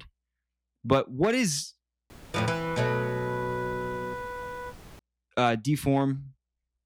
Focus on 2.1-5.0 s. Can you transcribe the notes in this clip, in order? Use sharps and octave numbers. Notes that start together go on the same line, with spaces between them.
F2 A2 F3 B4
E3
B2 F#3 A3